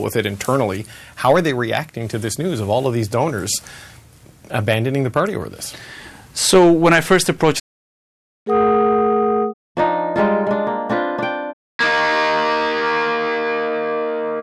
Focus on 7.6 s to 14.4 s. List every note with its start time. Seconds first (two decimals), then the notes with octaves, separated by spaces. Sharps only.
8.46 A3 G#4 A#4 F#5 D#6
9.77 F3 D4 D#4
10.16 G3 G#3 D#4 F4
10.47 G#3 D4
10.67 A#3
10.89 C4 D4 F4 B4
11.18 D4 G5
11.80 A#3 D#4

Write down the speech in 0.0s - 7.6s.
with it internally. How are they reacting to this news of all of these donors abandoning the party over this? So, when I first approached